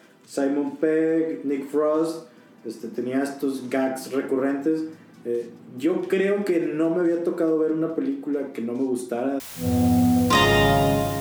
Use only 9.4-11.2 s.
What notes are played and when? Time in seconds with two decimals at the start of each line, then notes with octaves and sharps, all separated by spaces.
9.57 F2 G#2 B3
10.30 G#1 C#3 F#3 G#3 F4 D#5 A#5